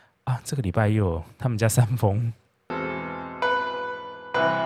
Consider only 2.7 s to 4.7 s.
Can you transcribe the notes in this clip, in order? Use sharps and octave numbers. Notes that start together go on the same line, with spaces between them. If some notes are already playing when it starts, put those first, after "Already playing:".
Already playing: E2 B2 G#3 C4 A4
B4
C2 C3 E3 B4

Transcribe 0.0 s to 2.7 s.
啊，这个礼拜又有他们家三封